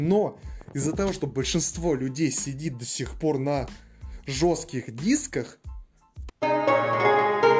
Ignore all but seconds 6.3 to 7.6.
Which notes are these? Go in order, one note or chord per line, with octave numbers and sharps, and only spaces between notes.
G#3 D#4
A#2 C#5
G#3
F#4
G#4
G#3
G#3 A#4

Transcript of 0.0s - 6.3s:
Но из-за того, что большинство людей сидит до сих пор на жестких дисках,